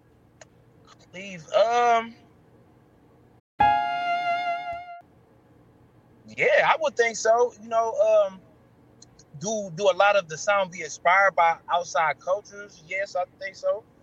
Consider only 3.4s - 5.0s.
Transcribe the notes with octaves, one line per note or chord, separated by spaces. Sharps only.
F5 G#5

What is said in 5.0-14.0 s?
yeah, I would think so. You know, um, do do a lot of the sound be inspired by outside cultures? Yes, I think so.